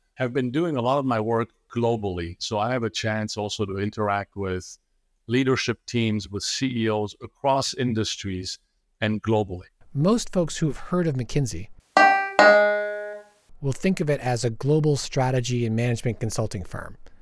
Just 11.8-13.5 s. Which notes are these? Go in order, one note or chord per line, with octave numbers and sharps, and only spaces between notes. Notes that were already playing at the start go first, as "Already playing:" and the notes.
G4
G#3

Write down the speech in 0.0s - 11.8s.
have been doing a lot of my work globally. So I have a chance also to interact with leadership teams, with CEOs across industries and globally. Most folks who have heard of McKinsey